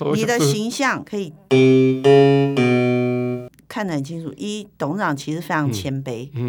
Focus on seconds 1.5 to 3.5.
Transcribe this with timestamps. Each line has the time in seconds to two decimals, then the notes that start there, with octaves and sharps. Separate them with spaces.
1.51 C3
2.05 C#3
2.57 B2